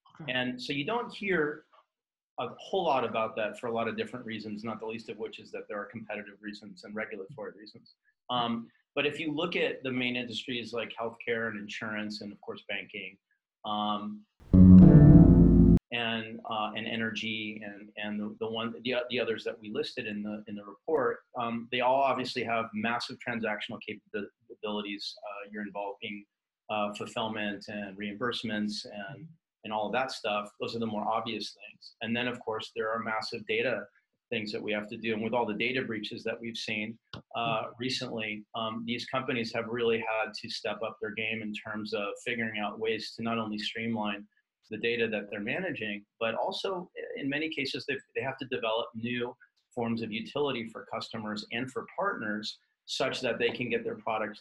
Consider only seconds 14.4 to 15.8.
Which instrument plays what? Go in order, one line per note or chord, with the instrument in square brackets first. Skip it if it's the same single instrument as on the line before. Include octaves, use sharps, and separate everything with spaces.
[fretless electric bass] F#2
D#1 A1 D3 E3
A1 F2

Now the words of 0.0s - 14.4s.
Okay. And so you don't hear a whole lot about that for a lot of different reasons, not the least of which is that there are competitive reasons and regulatory reasons. Um, but if you look at the main industries like healthcare and insurance and of course banking, um,